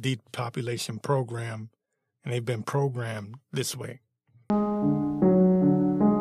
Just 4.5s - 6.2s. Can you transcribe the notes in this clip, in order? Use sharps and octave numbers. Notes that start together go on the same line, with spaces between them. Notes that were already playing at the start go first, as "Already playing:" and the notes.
Already playing: G#3
D3
F#3
D3
G#3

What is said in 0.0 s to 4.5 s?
depopulation program, and they've been programmed this way.